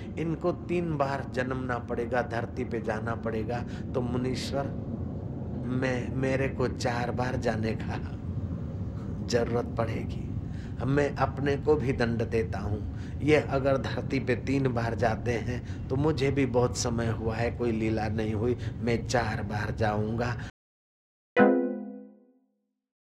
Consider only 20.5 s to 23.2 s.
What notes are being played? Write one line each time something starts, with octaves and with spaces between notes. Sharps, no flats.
G#3 B3 C4 F4 B4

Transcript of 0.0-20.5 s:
इनको तीन बार जन्मना पड़ेगा, धरती पे जाना पड़ेगा। तो मुनीश्वर, मैं, मेरे को चार बार जाने का ज़रूरत पड़ेगी। मैं अपने को भी दंड देता हूँ। ये अगर धरती पे तीन बार जाते हैं तो मुझे भी बहुत समय हुआ है, कोई लीला नहीं हुई। मैं चार बार जाऊँगा।